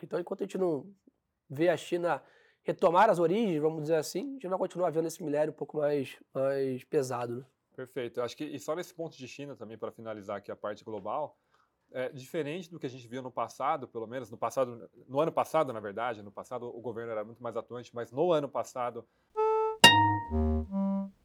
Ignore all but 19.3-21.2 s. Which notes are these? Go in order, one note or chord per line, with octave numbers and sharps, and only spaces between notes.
A4
G#2 A#5
D#2
G3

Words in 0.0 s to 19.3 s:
Então enquanto a gente não vê a China retomar as origens, vamos dizer assim, a gente vai continuar vendo esse minério um pouco mais, mais pesado. Né? Perfeito. Acho que, e só nesse ponto de China também, para finalizar aqui a parte global, é, diferente do que a gente viu no passado, pelo menos no passado, no ano passado, na verdade, no passado o governo era muito mais atuante, mas no ano passado